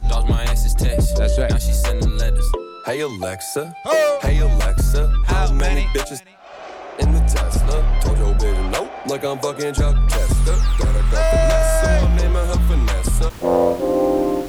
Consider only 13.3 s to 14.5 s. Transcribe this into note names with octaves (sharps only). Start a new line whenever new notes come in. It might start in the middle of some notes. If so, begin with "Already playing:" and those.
F2 B4 D5
F3 C4 D4 D#4 G4 C5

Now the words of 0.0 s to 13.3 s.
Dodge my ass's text. That's right. Now she sending letters. Hey Alexa, oh. hey Alexa, how, How many, many? bitches in the Tesla? Told your bitch nope, like I'm fucking Chuck Testa. Got a gun finesse, so I'm naming her Vanessa.